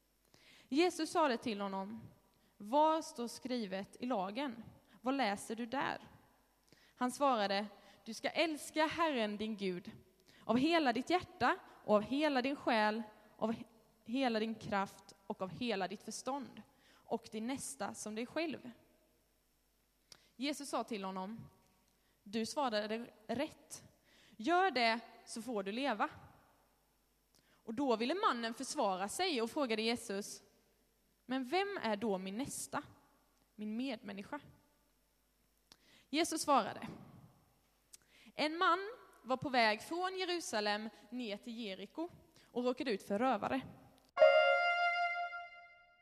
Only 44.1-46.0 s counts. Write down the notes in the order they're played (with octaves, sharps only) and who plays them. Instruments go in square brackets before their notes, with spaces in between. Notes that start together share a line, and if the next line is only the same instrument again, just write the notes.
[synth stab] C#5 D#5 [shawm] F5